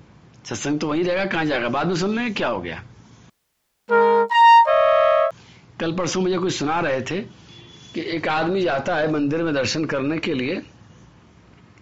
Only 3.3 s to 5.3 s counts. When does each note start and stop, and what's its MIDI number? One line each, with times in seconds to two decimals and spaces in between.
3.90 4.22 56
3.90 4.22 70
4.31 4.61 82
4.67 5.27 73
4.67 5.27 75
4.67 5.27 76